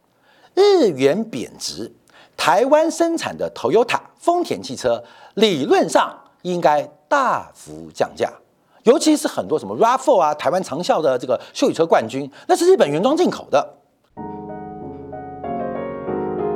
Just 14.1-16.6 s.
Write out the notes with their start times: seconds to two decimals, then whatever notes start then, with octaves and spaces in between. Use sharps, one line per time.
14.17 F2 D#3 G#3 F#5 A#5
14.49 D#5 F#5
14.81 F2 C#3 F3
15.12 D#5 F#5
15.44 D#2 C#3 F#3 C4 C#5 F5
15.59 C5 D#5
15.75 A#4 C#5
16.07 F2 D#3 G#3 C4 F#4 A#4
16.38 F4 G#4